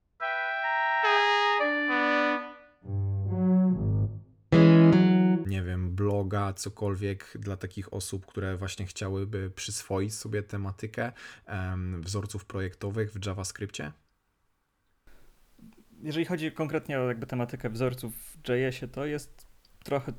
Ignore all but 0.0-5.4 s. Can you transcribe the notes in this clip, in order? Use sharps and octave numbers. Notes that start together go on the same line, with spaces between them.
B4 E5 G5
A#5
G#4
D4 D5
B3
G2
F#3
G#1
E3 G#3 C#4
F#3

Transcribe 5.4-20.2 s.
nie wiem, bloga, cokolwiek dla takich osób, które właśnie chciałyby przyswoić sobie tematykę e, wzorców projektowych w JavaScriptie? Jeżeli chodzi konkretnie o jakby tematykę wzorców w JS-ie, to jest trochę